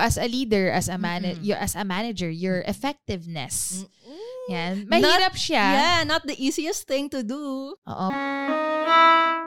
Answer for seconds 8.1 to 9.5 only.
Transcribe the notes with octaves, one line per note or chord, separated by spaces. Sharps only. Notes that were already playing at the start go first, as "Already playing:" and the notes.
Already playing: C#4
D#4
E4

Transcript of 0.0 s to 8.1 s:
as a leader, as a man, you as a manager, your effectiveness. Mm-mm. Yan. Mahirap siya. Yeah, not the easiest thing to do. Oo,